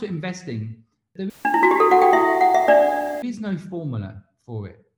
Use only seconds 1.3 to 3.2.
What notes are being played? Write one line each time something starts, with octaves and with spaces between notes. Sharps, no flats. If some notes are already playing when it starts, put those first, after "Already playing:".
D4
E4
F#4
G4
A4
F#4 F#5
G4 G5
E4 E5
F#5
E5
D4 D5